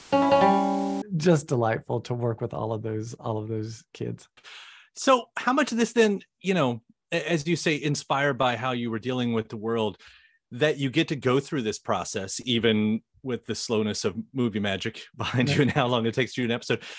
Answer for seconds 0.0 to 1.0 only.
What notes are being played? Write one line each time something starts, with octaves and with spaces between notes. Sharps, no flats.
C#4
E4
C#4
G3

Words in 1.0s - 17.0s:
just delightful to work with all of those all of those kids. So, how much of this then, you know, as you say, inspired by how you were dealing with the world, that you get to go through this process, even with the slowness of movie magic behind you and how long it takes to do an episode.